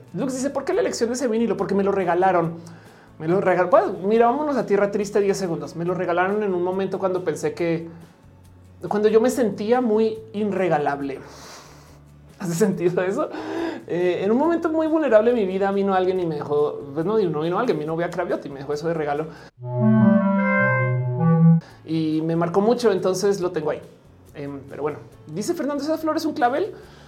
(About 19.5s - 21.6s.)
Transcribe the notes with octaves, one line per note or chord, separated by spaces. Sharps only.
B2
A3
G3
G3
C5
B2
B2
B2
E3
E3